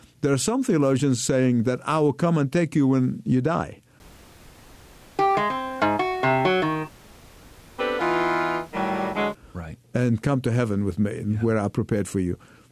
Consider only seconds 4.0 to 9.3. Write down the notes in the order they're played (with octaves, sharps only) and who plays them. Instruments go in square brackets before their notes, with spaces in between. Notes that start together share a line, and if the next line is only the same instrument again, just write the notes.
[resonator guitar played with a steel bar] G4
G#3
C4
G#2
F#4
C3
F#3
D#3
[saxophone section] B3 C4 D4 G4 A4 B4
E3 B3 D#4 F4
A2 D#3 F#3 G3
D3 E3 F#3 G#3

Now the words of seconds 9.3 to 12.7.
Right. and come to heaven with me and where I prepared for you.